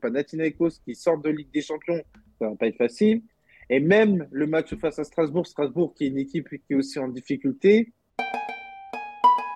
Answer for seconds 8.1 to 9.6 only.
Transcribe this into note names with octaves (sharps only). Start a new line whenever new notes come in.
G5
G#5
G5
G#5
B5
G#5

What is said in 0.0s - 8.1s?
Panathinaikos qui sort de Ligue des Champions, ça va pas être facile. Et même le match face à Strasbourg, Strasbourg qui est une équipe qui est aussi en difficulté,